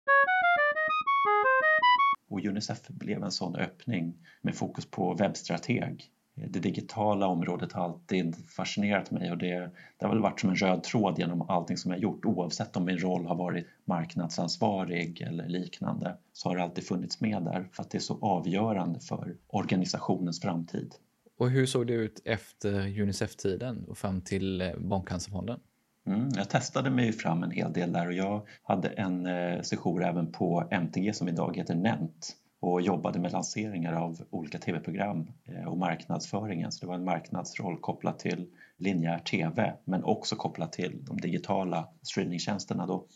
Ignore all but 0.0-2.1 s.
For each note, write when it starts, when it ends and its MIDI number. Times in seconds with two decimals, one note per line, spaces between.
0.08 0.23 73
0.27 0.41 78
0.43 0.56 77
0.57 0.71 74
0.75 0.87 75
0.89 1.00 87
1.07 1.24 85
1.26 1.43 68
1.44 1.60 72
1.62 1.78 75
1.83 1.95 83
1.99 2.12 85